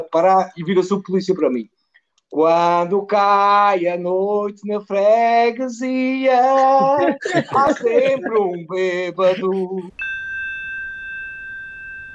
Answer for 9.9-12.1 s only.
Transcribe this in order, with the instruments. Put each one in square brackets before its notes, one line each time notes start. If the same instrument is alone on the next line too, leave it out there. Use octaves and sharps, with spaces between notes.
[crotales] G6 E7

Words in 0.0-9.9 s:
parar e vira-se o polícia para mim. Quando cai a noite na freguesia, há sempre um bêbado